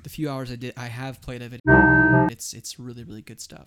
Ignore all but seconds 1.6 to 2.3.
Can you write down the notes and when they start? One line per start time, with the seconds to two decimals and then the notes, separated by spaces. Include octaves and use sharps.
1.66 C2 C3 F3 D#4
2.09 C3 F3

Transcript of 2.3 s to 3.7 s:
It's it's really really good stuff.